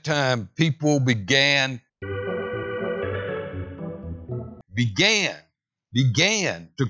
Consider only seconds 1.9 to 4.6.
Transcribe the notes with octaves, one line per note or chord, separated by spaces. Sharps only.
G2 G4 B4
F#3 A3
A2
F#3 A3
B4
G2 A4 C#5
B4 D5
D3 F#3 A4 C#5
F#2
E3 G3
E2
B2 A3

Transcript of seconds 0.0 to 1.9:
time, people began,